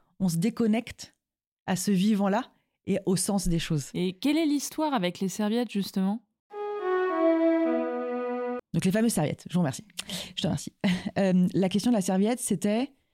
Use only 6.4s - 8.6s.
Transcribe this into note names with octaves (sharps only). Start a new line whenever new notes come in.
G#4
F#4
E4
B3